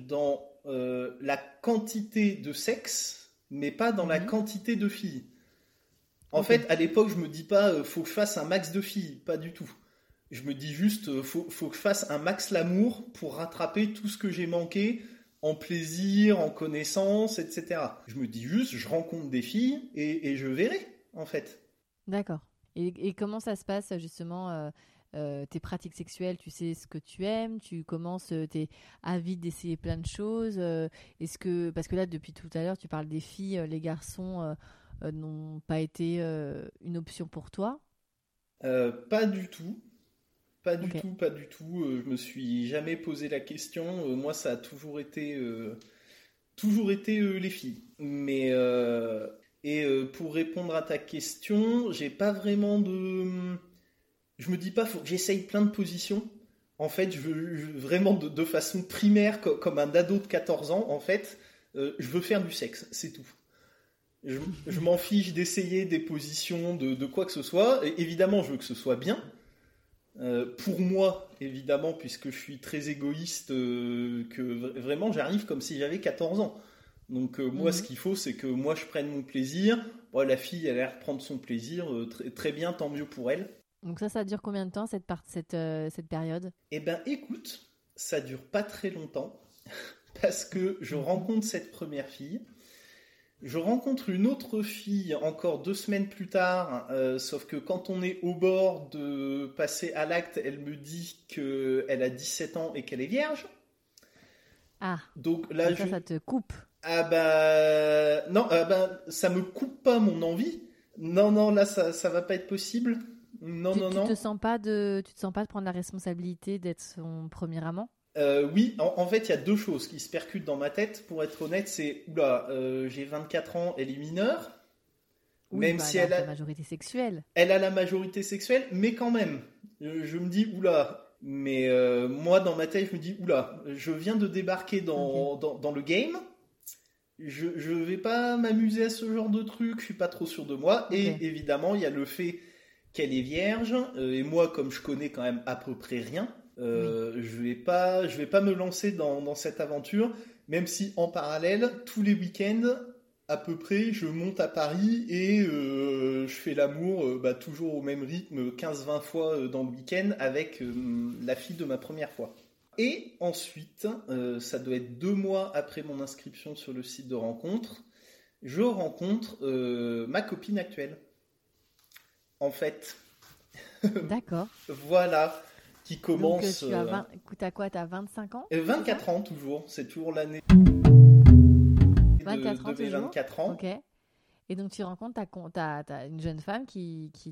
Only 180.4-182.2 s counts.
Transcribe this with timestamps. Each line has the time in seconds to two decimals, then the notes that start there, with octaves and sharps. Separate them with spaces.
180.49 F#3
180.66 F2 E4
180.85 B2 D3
181.26 E2 C3
181.77 F#2 C3
181.97 A1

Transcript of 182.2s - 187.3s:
de, 24 ans de mes toujours 24 ans. Ok. Et donc tu rencontres ta, ta, ta- une jeune femme qui, qui,